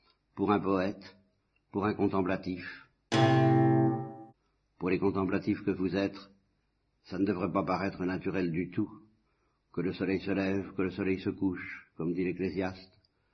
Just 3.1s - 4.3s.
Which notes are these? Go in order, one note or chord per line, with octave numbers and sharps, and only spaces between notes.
A2 C3